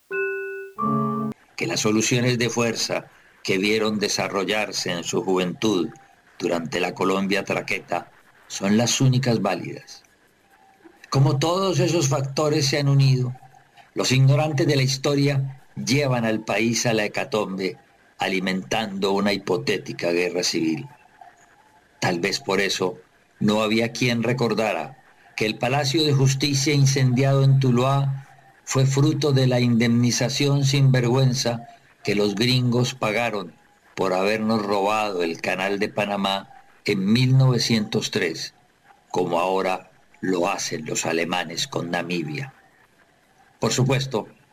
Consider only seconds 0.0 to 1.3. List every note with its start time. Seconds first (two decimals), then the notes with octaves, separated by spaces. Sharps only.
0.11 G4 F#6 E7
0.78 C#3 A3 C#6 D6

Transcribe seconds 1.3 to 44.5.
que las soluciones de fuerza que vieron desarrollarse en su juventud durante la Colombia traqueta son las únicas válidas. Como todos esos factores se han unido, los ignorantes de la historia llevan al país a la hecatombe alimentando una hipotética guerra civil. Tal vez por eso no había quien recordara que el Palacio de Justicia incendiado en Tuluá fue fruto de la indemnización sin vergüenza que los gringos pagaron por habernos robado el canal de Panamá en 1903, como ahora lo hacen los alemanes con Namibia. Por supuesto,